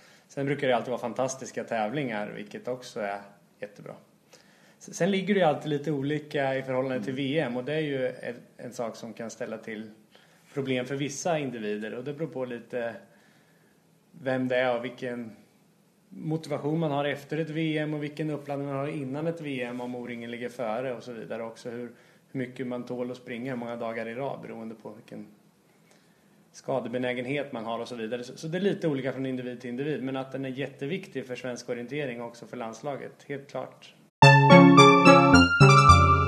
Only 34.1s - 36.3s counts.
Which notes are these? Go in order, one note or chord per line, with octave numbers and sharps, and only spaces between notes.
C#3 A5
F3 C#4 C#6
C#3 D6
F3 C#4 E6
F2 F6
C#3 G3 E6
D6
E6
F2 D6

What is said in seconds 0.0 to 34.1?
Sen brukar det alltid vara fantastiska tävlingar, vilket också är jättebra. Sen ligger det ju alltid lite olika i förhållande till VM och det är ju en, en sak som kan ställa till problem för vissa individer och det beror på lite vem det är och vilken motivation man har efter ett VM och vilken uppladdning man har innan ett VM om O-ringen ligger före och så vidare också hur, hur mycket man tål att springa hur många dagar i rad beroende på vilken skadebenägenhet man har och så vidare. Så, så det är lite olika från individ till individ men att den är jätteviktig för svensk orientering och också för landslaget, helt klart.